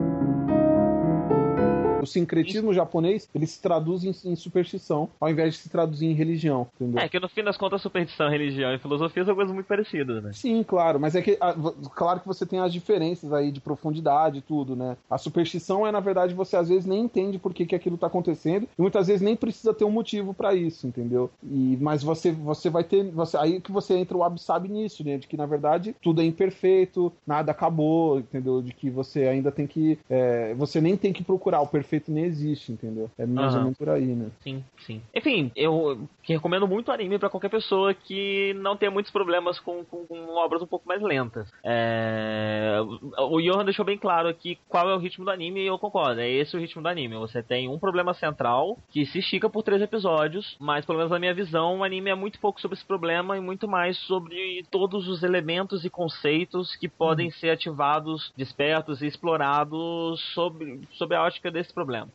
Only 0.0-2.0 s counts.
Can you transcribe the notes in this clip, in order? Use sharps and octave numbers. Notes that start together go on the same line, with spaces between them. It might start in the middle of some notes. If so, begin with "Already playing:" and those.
Already playing: C#2 C#3 E3 C#4
C#3
C#2 D#4
C#2
E3
C#3 A4
C#2 B4
A4